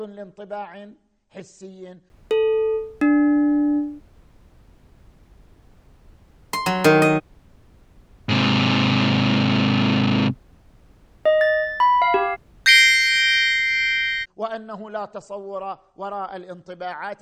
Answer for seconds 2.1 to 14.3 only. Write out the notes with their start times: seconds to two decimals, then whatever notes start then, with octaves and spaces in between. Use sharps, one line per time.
2.31 A4
3.01 D4
6.53 C6
6.66 F#3
6.84 D#3
7.02 D#5
8.29 G#2 C3
11.25 D#5
11.41 A6
11.80 B5
12.02 F5
12.14 G4
12.66 G6 A#6 C7 D7 G7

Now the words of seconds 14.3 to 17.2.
وأنه لا تصور وراء الانطباعات